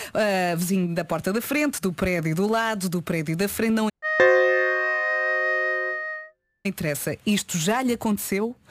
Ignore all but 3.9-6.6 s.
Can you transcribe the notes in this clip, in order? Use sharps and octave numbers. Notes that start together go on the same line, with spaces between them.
D#5
F#4 C5 A6